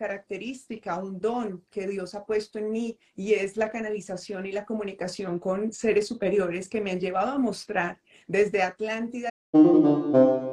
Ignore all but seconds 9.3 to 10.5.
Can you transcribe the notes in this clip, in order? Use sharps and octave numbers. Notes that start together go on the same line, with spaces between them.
D#3
F3
D#3
D3
C3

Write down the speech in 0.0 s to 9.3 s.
característica, un don que Dios ha puesto en mí y es la canalización y la comunicación con seres superiores que me han llevado a mostrar desde Atlántida